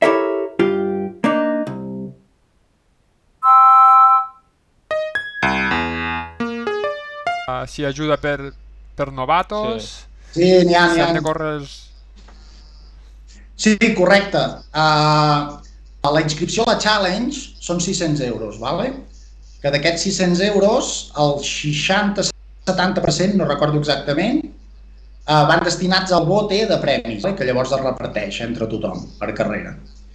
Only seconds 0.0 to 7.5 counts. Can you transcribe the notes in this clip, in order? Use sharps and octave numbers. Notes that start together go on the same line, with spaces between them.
E4 G4 A4 A#4 C#5 E5
G2 F4 G4
A#3 D4 D#4
C2
G5 C6 E6
D#5
G#6
C2
E2
A#3
G#4
D5
F5